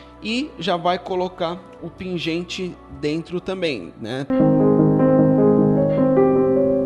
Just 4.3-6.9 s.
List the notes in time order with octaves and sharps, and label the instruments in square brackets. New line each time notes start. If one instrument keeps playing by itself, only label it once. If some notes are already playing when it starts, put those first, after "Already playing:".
Already playing: [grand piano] C4
D#3
G#3
D#3
C4
D#3
G#3
D#3
C#5
C4
G4
C4
C#5